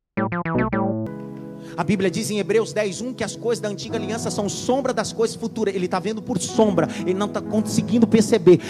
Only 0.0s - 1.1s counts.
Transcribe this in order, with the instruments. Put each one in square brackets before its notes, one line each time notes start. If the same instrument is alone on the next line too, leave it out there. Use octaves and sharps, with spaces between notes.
[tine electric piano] A2 [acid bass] G3
[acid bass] F3
E3
[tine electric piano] B1 B2
[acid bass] A3
[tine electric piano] A2 [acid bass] G3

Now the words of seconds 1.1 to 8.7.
A Bíblia diz em Hebreus 10, 1 que as coisas da antiga aliança são sombra das coisas futuras. Ele está vendo por sombra, ele não está conseguindo perceber.